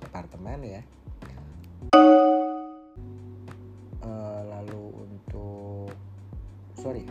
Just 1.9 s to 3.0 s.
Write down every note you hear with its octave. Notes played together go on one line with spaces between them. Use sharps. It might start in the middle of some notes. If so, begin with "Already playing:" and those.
D#4 C#5 F#5 D#6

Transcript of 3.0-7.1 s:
uh, lalu untuk sorry